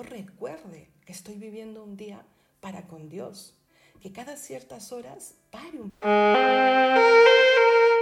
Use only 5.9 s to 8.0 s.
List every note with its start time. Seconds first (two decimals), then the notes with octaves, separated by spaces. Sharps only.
6.04 G#3
6.35 C4
6.96 A#4
7.26 C5
7.57 A#4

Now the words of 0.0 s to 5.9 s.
recuerde que estoy viviendo un día para con Dios, que cada ciertas horas pare un